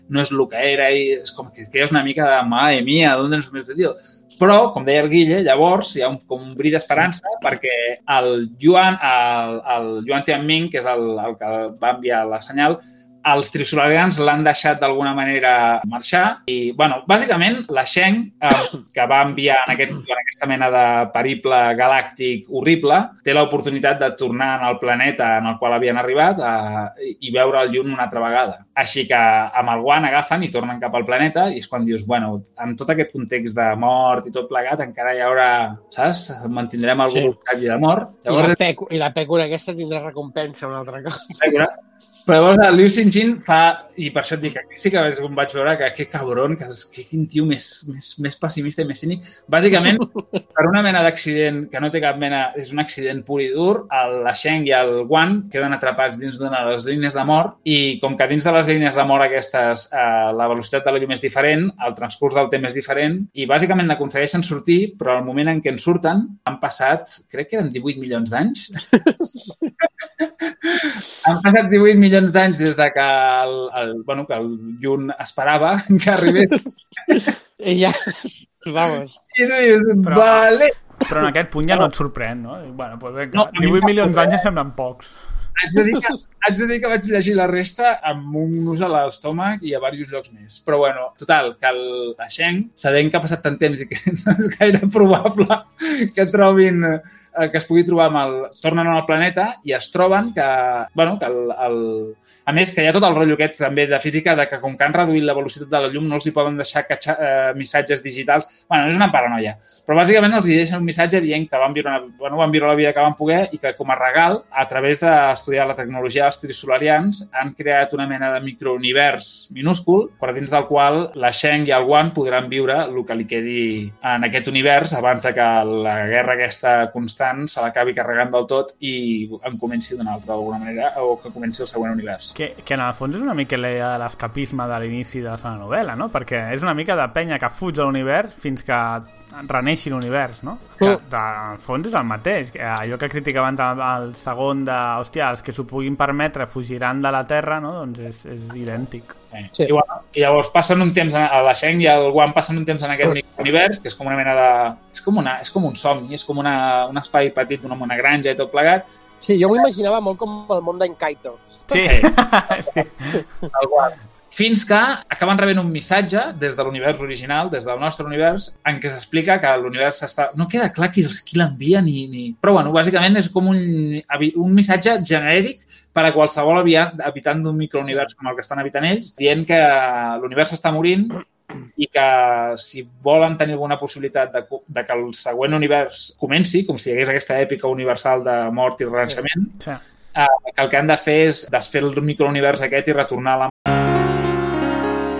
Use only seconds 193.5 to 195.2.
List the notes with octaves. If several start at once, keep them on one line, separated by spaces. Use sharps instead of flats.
C#2 C#3 F5
F4
F#4
F4
D#4
C#4
D#4
G#4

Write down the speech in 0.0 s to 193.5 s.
no és el que era i és com que crees una mica de, madre mía, d'on ens més metido? Però, com deia el Guille, llavors hi ha un, com un bri d'esperança perquè el Yuan, el, el Yuan Tianming, que és el, el que va enviar la senyal, els trisolarians l'han deixat d'alguna manera marxar i, bueno, bàsicament la Sheng, eh, que va enviar en, aquest, en aquesta mena de periple galàctic horrible, té l'oportunitat de tornar el planeta en el qual havien arribat eh, i veure el llum una altra vegada. Així que amb el guant agafen i tornen cap al planeta i és quan dius, bueno, amb tot aquest context de mort i tot plegat, encara hi haurà, saps? Mantindrem algun Sí. sí. de mort. I la, Llavors, pecu, I la pècora aquesta tindrà recompensa una altra cosa. Pècora. Però llavors Liu i per això et dic aquí sí que és com vaig veure que que cabron, que, és, que quin tio més, més, més pessimista i més cínic. Bàsicament, per una mena d'accident que no té cap mena, és un accident pur i dur, el, la Sheng i el Wan queden atrapats dins d'una de les línies de mort i com que dins de les línies de mort aquestes eh, la velocitat de la llum és diferent, el transcurs del temps és diferent i bàsicament aconsegueixen sortir, però al moment en què en surten han passat, crec que eren 18 milions d'anys. han passat 18 milions d'anys des de que el, el, bueno, que el Yun esperava que arribés. I ja, vamos. I tu dius, Però- vale, Però en aquest punt ja no et sorprèn, no? Bueno, doncs vinga, No, a mi 18 milions d'anys eh? ja semblen pocs. Haig de, dir que, haig de dir que vaig llegir la resta amb un nus a l'estómac i a diversos llocs més. Però bueno, total, que el, la Sheng, sabent que ha passat tant temps i que no és gaire probable que trobin eh, que es pugui trobar amb el... Tornen al planeta i es troben que... Bueno, que el, el... A més, que hi ha tot el rotllo aquest també de física de que com que han reduït la velocitat de la llum no els hi poden deixar catxar, eh, missatges digitals. Bueno, és una paranoia. Però bàsicament els hi deixen un missatge dient que van viure, una, bueno, van viure la vida que van poder i que com a regal, a través d'estudiar la tecnologia dels trisolarians, han creat una mena de microunivers minúscul per dins del qual la Sheng i el Wan podran viure el que li quedi en aquest univers abans de que la guerra aquesta constant se l'acabi carregant del tot i en comenci d'una altra d'alguna manera o que comenci el següent univers. Que, que en el fons és una mica la idea de l'escapisme de l'inici de la novel·la, no? Perquè és una mica de penya que fuig de l'univers fins que reneixi l'univers, no? Que de, en fons és el mateix. Que allò que criticaven el, el segon de, hòstia, els que s'ho puguin permetre fugiran de la Terra, no? Doncs és, és idèntic. Eh, Sí. I, bueno, I llavors passen un temps, a la Sheng i el Wan passen un temps en aquest univers, que és com una mena de... És com, una, és com un somni, és com una, un espai petit, una, una granja i tot plegat. Sí, jo m'ho imaginava molt com el món d'en Kaito. Sí, El Wan. Fins que acaben rebent un missatge des de l'univers original, des del nostre univers, en què s'explica que l'univers està... No queda clar qui, qui l'envia ni, ni... Però, bueno, bàsicament és com un, un missatge genèric per a qualsevol habitant d'un microunivers com el que estan habitant ells, dient que l'univers està morint i que si volen tenir alguna possibilitat de, de que el següent univers comenci, com si hi hagués aquesta èpica universal de mort i renaixement, sí. Eh, que el que han de fer és desfer el microunivers aquest i retornar la